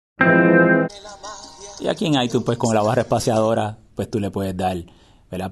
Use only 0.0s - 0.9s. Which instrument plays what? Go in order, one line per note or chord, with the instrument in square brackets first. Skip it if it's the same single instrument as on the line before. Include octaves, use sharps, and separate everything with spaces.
[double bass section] E3 G#3 [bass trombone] F3 [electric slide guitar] C4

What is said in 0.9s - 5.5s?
Y aquí en iTunes, pues con la barra espaciadora, pues tú le puedes dar, ¿verdad?